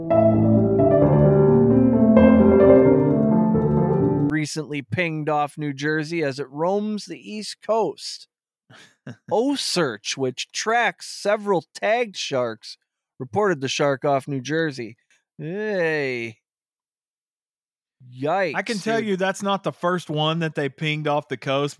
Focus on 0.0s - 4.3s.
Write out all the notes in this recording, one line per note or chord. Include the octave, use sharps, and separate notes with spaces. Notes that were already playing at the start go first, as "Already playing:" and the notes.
Already playing: E3
A2 E5
A1
D5
G3
D3 E5
D5
D2 C5
D5
G3
A#2
C4
A3
F2 C5
G3
C5
C3 D5
C5
D3 A#4
A3
F3
D2 A4
F3 A4
G4
D3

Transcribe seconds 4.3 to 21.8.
recently pinged off New Jersey as it roams the East Coast. OCEARCH, which tracks several tagged sharks, reported the shark off New Jersey. Hey. Yikes. I can tell dude. you that's not the first one that they pinged off the coast